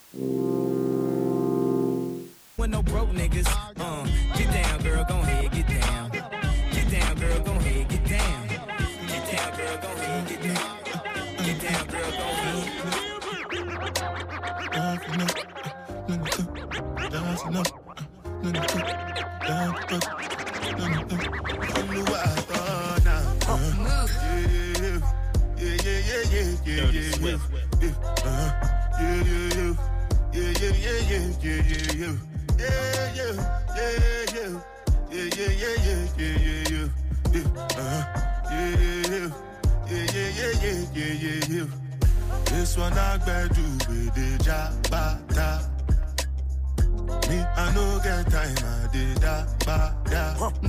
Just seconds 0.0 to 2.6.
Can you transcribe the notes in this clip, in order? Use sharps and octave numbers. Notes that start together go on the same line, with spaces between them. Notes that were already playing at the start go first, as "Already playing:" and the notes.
C2 F3